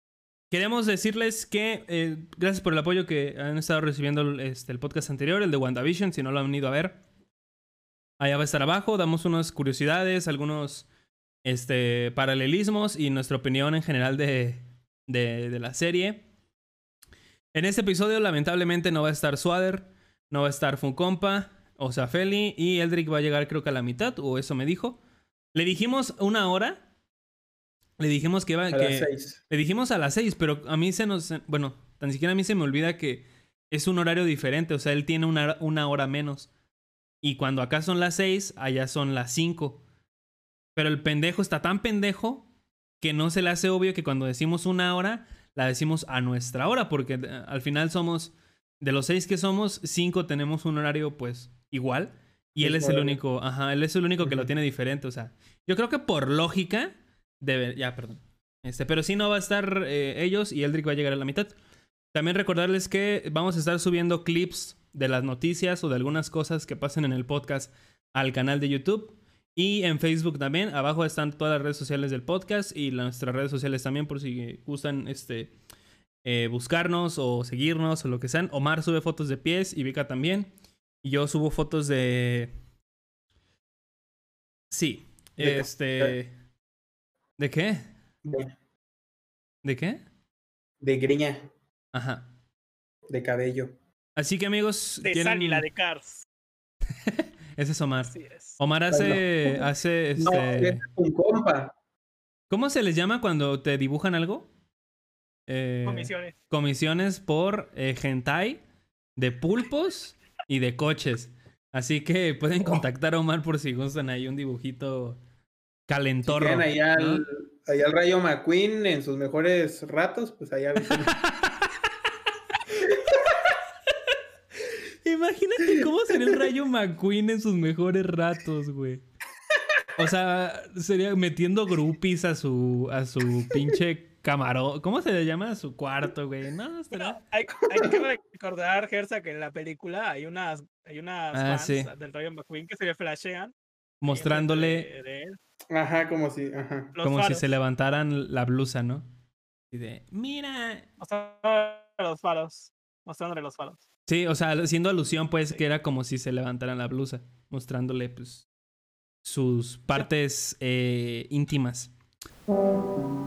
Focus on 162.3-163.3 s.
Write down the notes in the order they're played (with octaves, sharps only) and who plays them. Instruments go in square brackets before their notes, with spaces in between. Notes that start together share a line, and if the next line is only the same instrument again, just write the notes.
[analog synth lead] G#3
[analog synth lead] G3 [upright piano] B3
[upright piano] G3
C#3